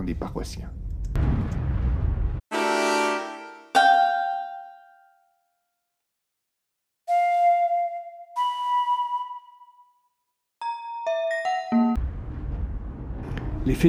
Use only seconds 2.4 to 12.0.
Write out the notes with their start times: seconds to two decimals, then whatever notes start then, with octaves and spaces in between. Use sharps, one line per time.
2.52 A3 D4 E4 F#4 G4 A#4
3.75 F5 G5
7.08 F5
8.36 B5
10.61 A#5
11.07 E5
11.31 A#6
11.45 F#5
11.72 A#3